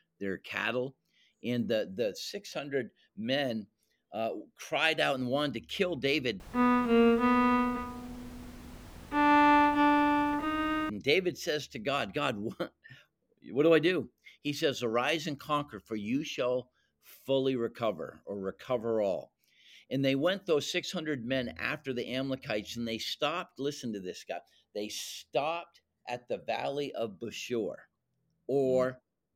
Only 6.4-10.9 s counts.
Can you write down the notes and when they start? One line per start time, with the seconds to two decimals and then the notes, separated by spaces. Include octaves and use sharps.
6.55 B3
6.87 A#3
7.20 B3
9.12 D4
9.75 D4
10.40 D#4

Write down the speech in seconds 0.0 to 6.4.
their cattle, and the the 600 men uh, cried out and wanted to kill David.